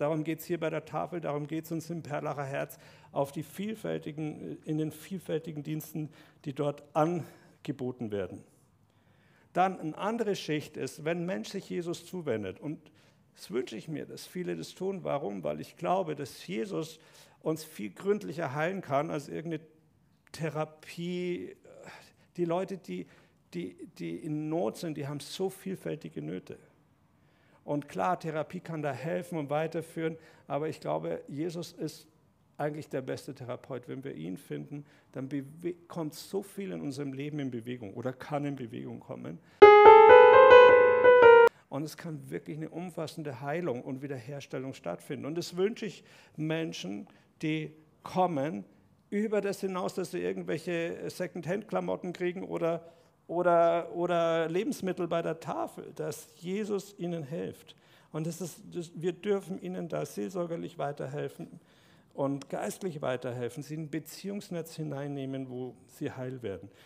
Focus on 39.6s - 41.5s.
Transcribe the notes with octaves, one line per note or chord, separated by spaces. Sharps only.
G#4
A4
B4
C5
B4
B4
B4
A#4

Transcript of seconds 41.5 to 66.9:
Und es kann wirklich eine umfassende Heilung und Wiederherstellung stattfinden. Und das wünsche ich Menschen, die kommen, über das hinaus, dass sie irgendwelche Second-Hand-Klamotten kriegen oder, oder, oder Lebensmittel bei der Tafel, dass Jesus ihnen hilft. Und das ist, das, wir dürfen ihnen da seelsorgerlich weiterhelfen und geistlich weiterhelfen, sie in ein Beziehungsnetz hineinnehmen, wo sie heil werden.